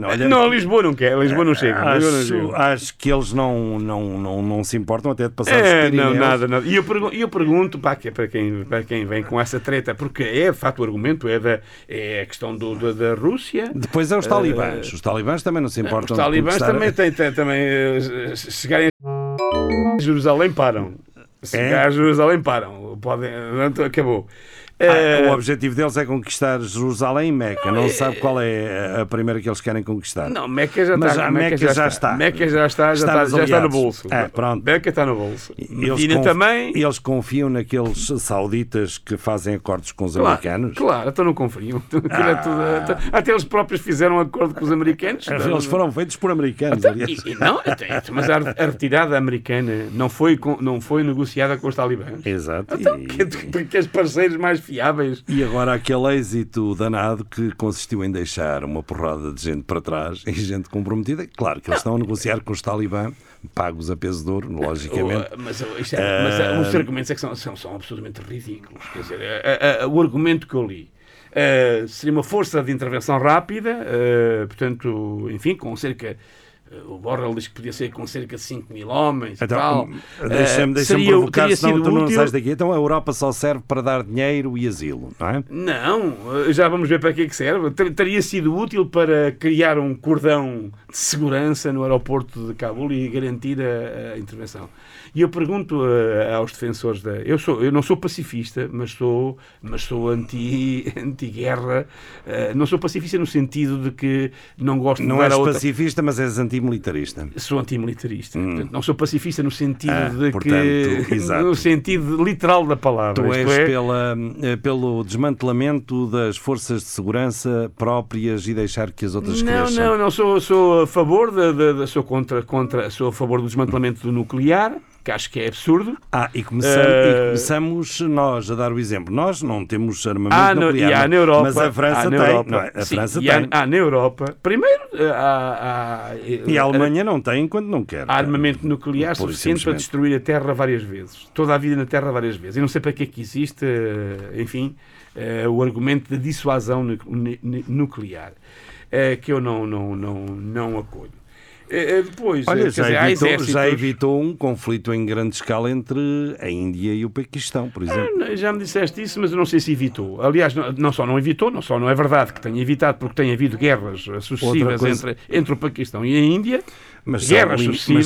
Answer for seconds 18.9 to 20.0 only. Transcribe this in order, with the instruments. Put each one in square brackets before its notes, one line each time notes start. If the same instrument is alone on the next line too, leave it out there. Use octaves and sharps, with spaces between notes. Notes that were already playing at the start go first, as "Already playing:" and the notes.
[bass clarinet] C#3
[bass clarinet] F#4 [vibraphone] D5 B5
[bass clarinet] D#2 [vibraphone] D#4 A4
[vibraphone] A3 A#4
[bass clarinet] A#3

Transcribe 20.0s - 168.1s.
Jerusalém, param. Se É? chegar a Jerusalém, param. Podem, acabou. Ah, Eh, o objetivo deles é conquistar Jerusalém e Meca. Não se sabe qual é a primeira que eles querem conquistar. Não, Meca já Mas está. a Meca já está. Meca já está, já Está está, nos já está no bolso. É, pronto. Meca está no bolso. Eles, Medina conf- também. eles confiam naqueles sauditas que fazem acordos com os Claro, americanos. Claro, então não confiam. É tudo- até eles próprios fizeram um acordo com os americanos. Eles foram feitos por americanos, Então, aliás. e- não, até- mas a, a retirada americana não foi, não foi negociada com os talibãs. Exato. Então, e, que, que, que os parceiros mais fiáveis. e agora aquele êxito danado que consistiu em deixar uma porrada de gente para trás e gente comprometida. Claro que eles estão a negociar com os talibã, pagos a peso de ouro, logicamente. Oh, mas, isto é- mas, uh, os argumentos é que são, são, são absolutamente ridículos. Quer dizer, uh, uh, o argumento que eu li uh, seria uma força de intervenção rápida, uh, portanto, enfim, com cerca. Uh, O Borrell diz que podia ser com cerca de 5 mil homens e tal. Então, deixa-me Uh, deixa provocar, teria senão tu não útil- sais daqui. Então a Europa só serve para dar dinheiro e asilo, não é? Não, uh, já vamos ver para que é que serve. Ter- Teria sido útil para criar um cordão de segurança no aeroporto de Cabul e garantir a, a intervenção. E eu pergunto uh, aos defensores da. Eu, sou, eu não sou pacifista, mas sou, mas sou anti- anti-guerra. Uh, não sou pacifista no sentido de que não gosto Não de dar és outra. pacifista, mas és antimilitarista. Sou antimilitarista. Portanto, não sou pacifista no sentido Ah, de portanto, que. exato. No sentido literal da palavra. Tu és é, pela, eh, pelo desmantelamento das forças de segurança próprias e deixar que as outras Não, cresçam. não, não. Sou, sou a favor, da- sou, contra, contra, sou a favor do desmantelamento do nuclear, que acho que é absurdo. Ah, e começamos, Eh, e começamos nós a dar o exemplo. Nós não temos armamento Há no, nuclear, e há na Europa, mas a França tem. Europa, não é? A sim, França e há- tem. há na Europa. Primeiro, eh, há, há- E a Alemanha não tem enquanto não quer. Há armamento nuclear e suficiente para destruir a Terra várias vezes. Toda a vida na Terra várias vezes. Eu não sei para que é que existe, eh, enfim, eh, o argumento da dissuasão nu- nu- nu- nuclear, eh, que eu não, não, não, não acolho. Eh, eh, Depois, eh, Olha, quer já dizer, evitou, exércitos- já evitou um conflito em grande escala entre a Índia e o Paquistão, por exemplo. Ah, Já me disseste isso, mas eu não sei se evitou. Aliás, não, não só não evitou, não só não é verdade que tenha evitado, porque tem havido guerras eh, sucessivas coisa- entre, entre o Paquistão e a Índia. Mas são, guerras mas sucessivas.